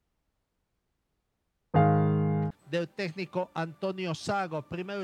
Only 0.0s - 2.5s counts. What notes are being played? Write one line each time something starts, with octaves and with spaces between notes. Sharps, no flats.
G#2 D#3 G#3 F5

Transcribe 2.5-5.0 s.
del técnico Antonio Sago. Primero